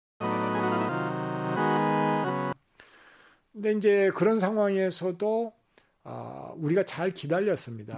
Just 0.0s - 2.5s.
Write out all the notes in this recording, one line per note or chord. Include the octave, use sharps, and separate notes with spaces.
A2 F#3 B3 D#4 D#5
D5
D5
G#4
F#4
F4
E4
C3 D#3 F#3 F4
D#3 G#3 B3 F#4
C#3 F#3 B3 F#4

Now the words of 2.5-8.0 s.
음. 근데 이제 그런 상황에서도 아, 우리가 잘 기다렸습니다.